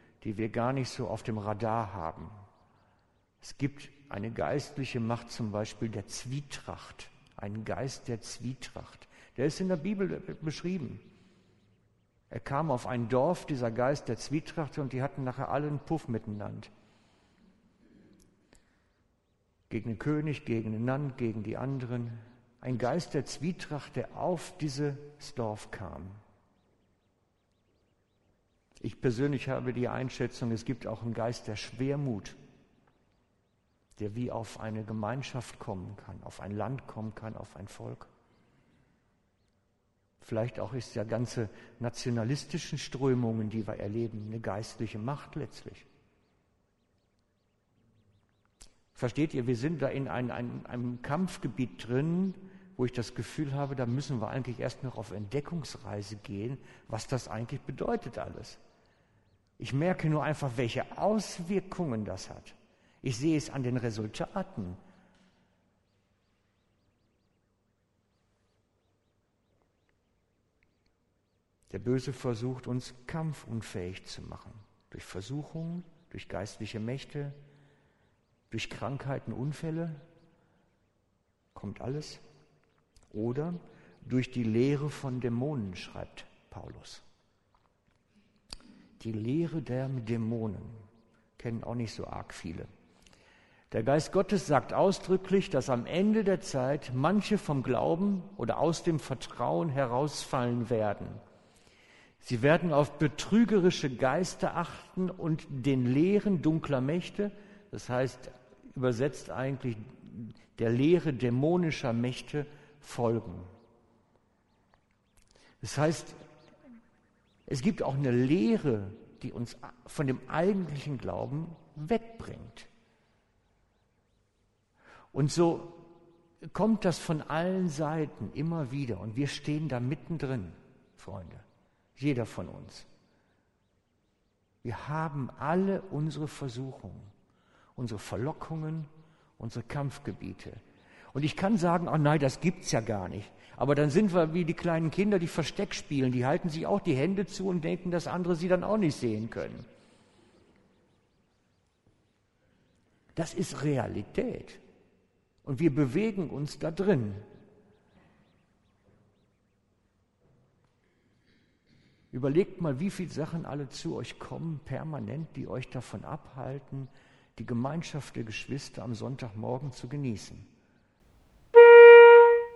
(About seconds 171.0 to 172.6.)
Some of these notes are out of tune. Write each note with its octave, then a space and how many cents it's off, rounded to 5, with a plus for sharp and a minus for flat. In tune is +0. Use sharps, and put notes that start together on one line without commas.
A#4 +20